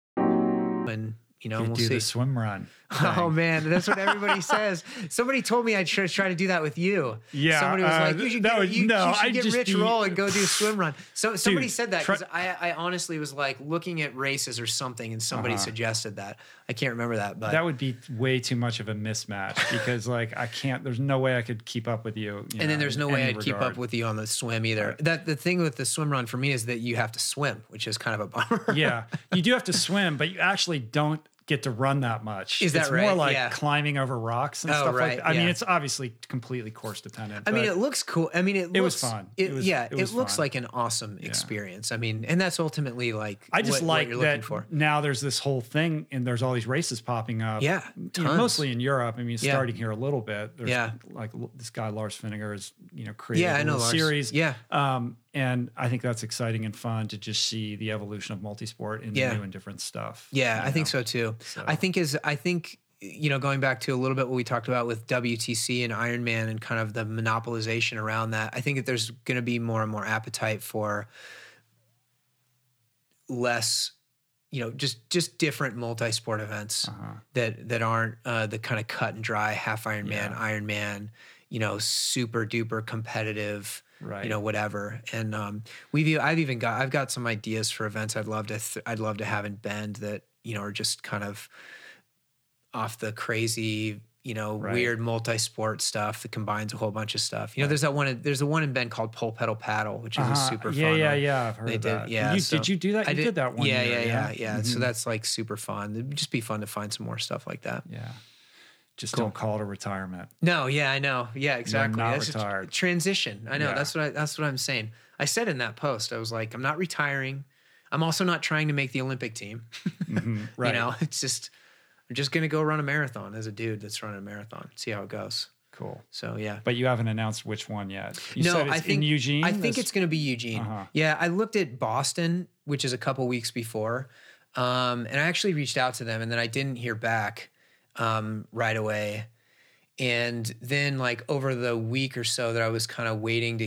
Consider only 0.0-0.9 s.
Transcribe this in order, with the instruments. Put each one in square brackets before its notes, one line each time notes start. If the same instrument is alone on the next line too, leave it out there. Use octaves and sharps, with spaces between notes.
[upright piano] A#2 F#3 C4 D#4 G4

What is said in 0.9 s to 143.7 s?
And You know, You we'll do see. the swim run. Oh man, that's what everybody says. Somebody told me I should try, to do that with you. Yeah, somebody was uh, like, "You should, get, you, no, you should get Rich be- Roll and go do a swim run." So somebody Dude, said that because I, I honestly was like looking at races or something, and somebody Uh-huh. suggested that. I can't remember that, but That would be way too much of a mismatch because, like, I can't. There's no way I could keep up with you. you and know, then there's no way I'd keep up with you on the swim either. That the thing with the swim run for me is that you have to swim, which is kind of a bummer. yeah, you do have to swim, but you actually don't get to run that much. Is that it's more right? like Yeah. climbing over rocks and Oh, stuff right, like that. I mean, it's obviously completely course dependent. I mean, it looks cool. I mean, it, It was fun. It, It was- yeah, it it, looks fun. like an awesome experience. I mean, and that's ultimately like I just what, like what you're that looking for. now there's this whole thing and there's all these races popping up. Yeah, you know, mostly in Europe. I mean, Yeah. starting here a little bit. There's Yeah. like this guy Lars Finanger is you know created Yeah, I a know little Lars. series. Yeah. um, and I think that's exciting and fun to just see the evolution of multisport into Yeah. new and different stuff. Yeah, I think so too. So- I think is I think you know going back to a little bit what we talked about with WTC and Ironman and kind of the monopolization around that. I think that there's going to be more and more appetite for less you know just just different multi-sport events Uh-huh. that that aren't uh, the kind of cut and dry half Ironman, Yeah. Ironman, you know, super duper competitive, Right. you know, whatever. And um, we've I've even got I've got some ideas for events I'd love to th- I'd love to have in Bend that you know are just kind of off the crazy. You know, Right. weird multi-sport stuff that combines a whole bunch of stuff. You know, there's that one. There's a one in Bend called Pole Pedal Paddle, which is Uh-huh. super yeah, fun. yeah, one. yeah. I've heard They of did, that. yeah. You, so did you do that? I You did, that one. Yeah, year, yeah, yeah, yeah. So Mhm. that's like super fun. It'd just be fun to find some more stuff like that. yeah. Just Cool. don't call it a retirement. No, yeah, I know. Yeah, exactly. not That's a retired. transition. I know. Yeah. That's what I, that's what I'm saying. I said in that post, I was like, I'm not retiring. I'm also not trying to make the Olympic team. Right. You know, it's just I'm just gonna go run a marathon as a dude that's running a marathon. See how it goes. Cool. So yeah. But you haven't announced which one yet. You no, said it's I think in Eugene. I think it's going to be Eugene. Uh-huh. Yeah, I looked at Boston, which is a couple weeks before, um, and I actually reached out to them, and then I didn't hear back um, right away. And then, like over the week or so that I was kind of waiting to